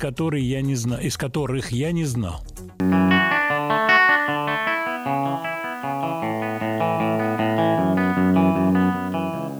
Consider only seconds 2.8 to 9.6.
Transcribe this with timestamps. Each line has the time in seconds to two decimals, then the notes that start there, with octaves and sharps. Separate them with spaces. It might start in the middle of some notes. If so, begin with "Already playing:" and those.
Already playing: F#2
2.92 E3
3.11 F#4
3.31 D4
3.50 D3
3.70 A3
3.89 F#4
4.09 D4
4.28 D3
4.47 A3
4.67 E4
4.86 B3
5.06 C#3
5.26 E3
5.44 E4
5.64 B3
5.83 C#3
6.03 E3
6.22 A2
6.42 B3
6.61 A2
6.80 E3
7.00 A2
7.19 B3
7.39 A2
7.58 E3
7.78 F#2
7.97 B3
8.17 F#2
8.36 E3
8.56 F#2
8.75 B3
8.95 F#2
9.14 E3
9.34 C#2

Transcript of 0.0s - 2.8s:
которой я не зна... из которых я не знал.